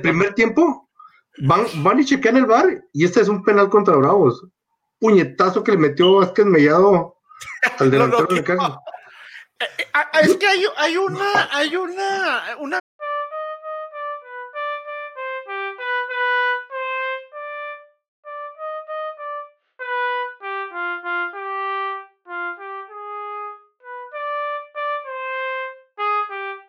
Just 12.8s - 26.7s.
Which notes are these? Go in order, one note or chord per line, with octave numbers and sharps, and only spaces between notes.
D5
D#5
D#5
D5
B4
D5
D5
C5
G4
B4
B4
C5
D5
D5
D#5
D#5
D5
B4
G4
F4
F4
G4
F4
G4
G#4
B4
D5
D5
C5
G#4
G4